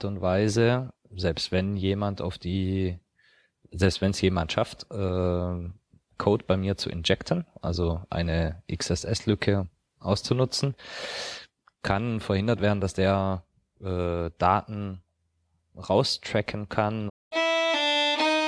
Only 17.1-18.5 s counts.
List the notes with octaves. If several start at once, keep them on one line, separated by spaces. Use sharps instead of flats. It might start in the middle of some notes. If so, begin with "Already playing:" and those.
E4
D4
D#4